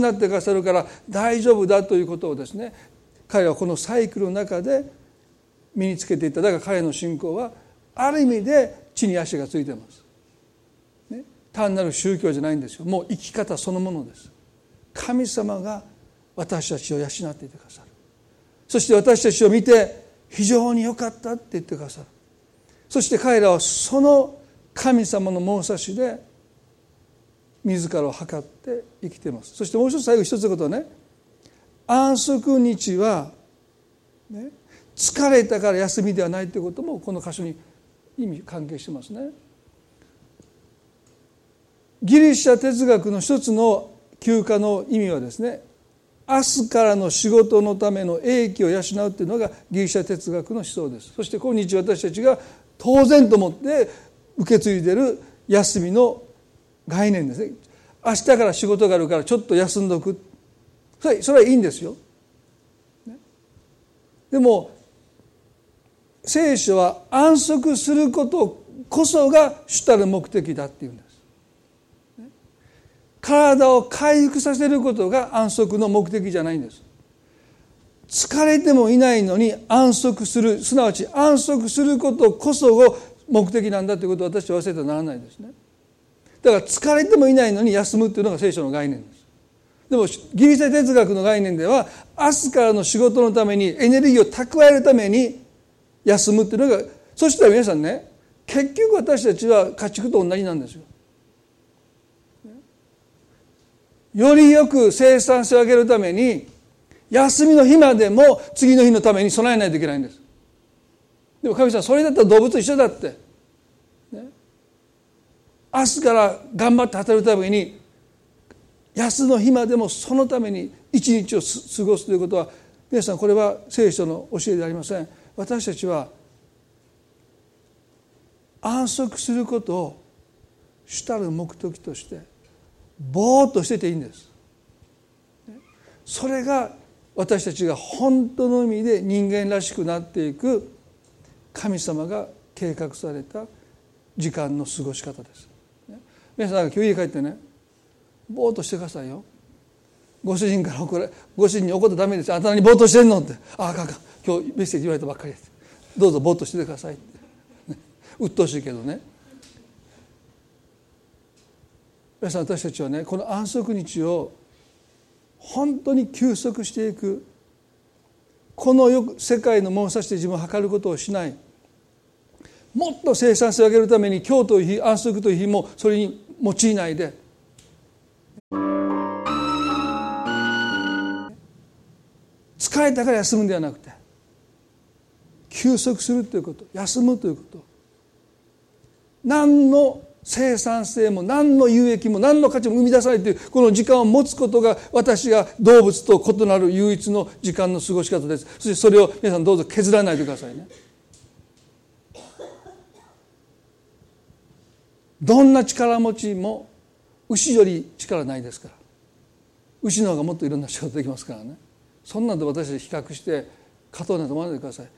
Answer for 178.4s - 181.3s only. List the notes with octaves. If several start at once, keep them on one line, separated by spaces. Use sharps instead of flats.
G2 E4 C#5 D5
C5 A#5 C6
D2 D#4 E6
G#3 C#4
A#2 F#6
G2